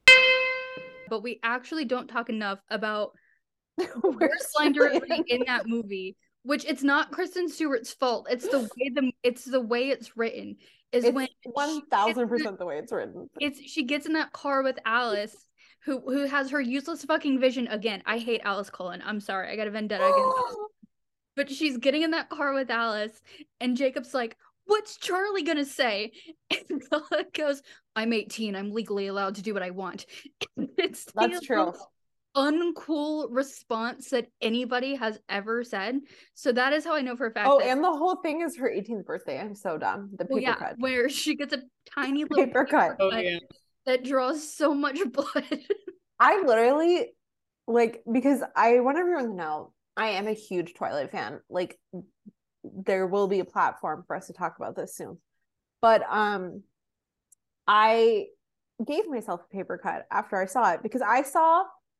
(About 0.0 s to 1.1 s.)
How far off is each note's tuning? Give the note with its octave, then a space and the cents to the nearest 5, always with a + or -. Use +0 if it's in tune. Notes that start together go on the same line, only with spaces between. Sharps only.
C5 -25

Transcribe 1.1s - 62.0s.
But we actually don't talk enough about where Slender in that movie, which it's not Kristen Stewart's fault. It's the way the it's the way it's written. Is It's when one thousand percent the way it's written. it's she gets in that car with Alice, who who has her useless fucking vision again. I hate Alice Cullen. I'm sorry, I got a vendetta against Alice. But she's getting in that car with Alice, and Jacob's like, "What's Charlie gonna say?" And Bella goes, "I'm 18. I'm legally allowed to do what I want." it's the That's true. uncool response that anybody has ever said. So that is how I know for a fact. Oh, that, and the whole thing is her 18th birthday. I'm so done. The paper well, yeah, cut. where she gets a tiny little Paper cut. Oh yeah. that draws so much blood. I literally like because I want everyone to know I am a huge Twilight fan. Like there will be a platform for us to talk about this soon. But um I gave myself a paper cut after I saw it because I saw